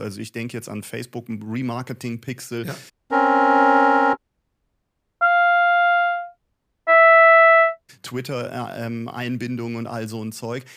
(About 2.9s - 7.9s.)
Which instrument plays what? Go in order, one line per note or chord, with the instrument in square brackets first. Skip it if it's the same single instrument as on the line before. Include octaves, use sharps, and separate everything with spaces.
[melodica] C4 C#4 A#4
[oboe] F5
E5